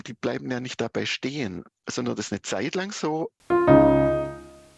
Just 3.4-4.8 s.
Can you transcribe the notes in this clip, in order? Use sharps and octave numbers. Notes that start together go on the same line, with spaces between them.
F4
C#2 C#3 D#4